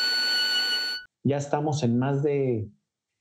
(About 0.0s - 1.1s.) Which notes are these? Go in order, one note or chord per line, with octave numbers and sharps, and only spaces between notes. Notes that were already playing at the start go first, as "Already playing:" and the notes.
Already playing: F#6